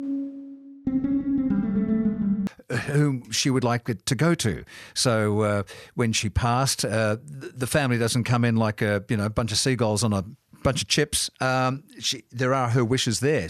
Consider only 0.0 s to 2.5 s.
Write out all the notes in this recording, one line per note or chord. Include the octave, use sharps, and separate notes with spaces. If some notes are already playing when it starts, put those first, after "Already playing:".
Already playing: C#4
C4
C#4
C#4
C4
G3
A3
A3
A3
G#3
G3